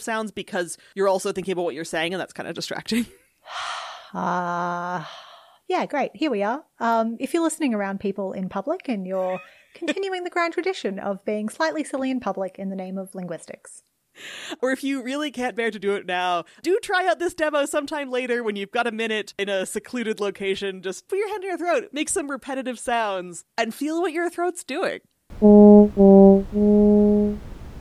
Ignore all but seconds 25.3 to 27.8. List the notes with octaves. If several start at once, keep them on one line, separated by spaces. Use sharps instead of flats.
G#3
G3
G#3